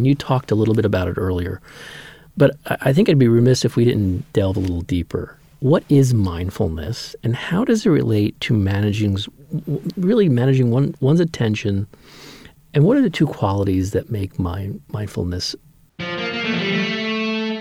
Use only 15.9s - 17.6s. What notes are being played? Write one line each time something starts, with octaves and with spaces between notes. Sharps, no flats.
F3
A#3
A#3
A3
F3
G3
A3